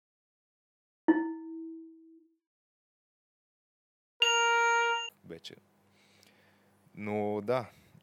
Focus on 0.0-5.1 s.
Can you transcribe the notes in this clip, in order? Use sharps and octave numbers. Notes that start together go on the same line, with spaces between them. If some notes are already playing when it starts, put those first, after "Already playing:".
E4
A#4 F7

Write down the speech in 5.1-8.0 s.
вече. Но да,